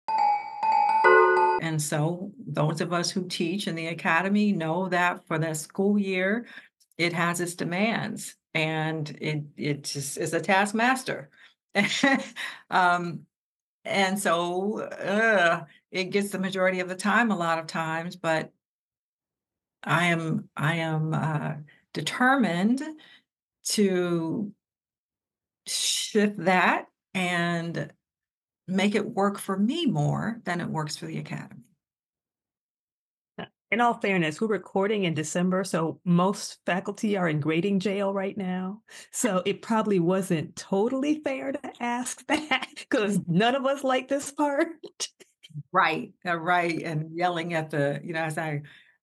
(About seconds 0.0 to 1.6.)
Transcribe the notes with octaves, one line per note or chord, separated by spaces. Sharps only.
A5
G#5
A5
G#5
A5
F#4 A4 C5 A#5
A5